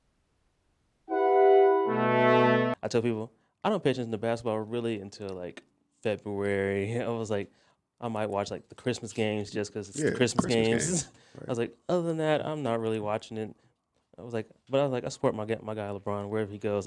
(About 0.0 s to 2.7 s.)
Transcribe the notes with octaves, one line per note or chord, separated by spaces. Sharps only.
E4 G4 B4 F#5
B2 A3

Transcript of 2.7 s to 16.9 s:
I tell people I don't pay attention to basketball really until like February. I was like, I might watch like the Christmas games just because it's Yeah, the Christmas, Christmas games. games. I was like, other than that, I'm not really watching it. I was like, but I was like, I support my guy, my guy LeBron wherever he goes.